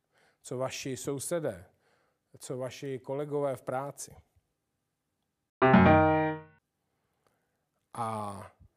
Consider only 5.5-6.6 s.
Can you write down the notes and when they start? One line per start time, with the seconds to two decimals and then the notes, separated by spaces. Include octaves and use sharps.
5.62 C3
5.74 F#2
5.85 D#3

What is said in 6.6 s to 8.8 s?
A